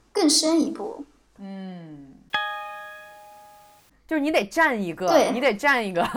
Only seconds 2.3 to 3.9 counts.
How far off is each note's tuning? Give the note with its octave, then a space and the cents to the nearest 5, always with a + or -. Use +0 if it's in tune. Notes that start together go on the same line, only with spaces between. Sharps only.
D#5 -15 G#5 +0